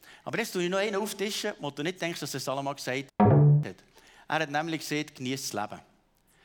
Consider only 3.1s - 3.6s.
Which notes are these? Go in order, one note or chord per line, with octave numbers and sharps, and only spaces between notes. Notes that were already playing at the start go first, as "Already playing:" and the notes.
G#3
A2
D3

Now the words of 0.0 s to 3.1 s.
Aber jetzt tue ich noch einen auftischen, wo du nicht denkst, dass der Salomo gesagt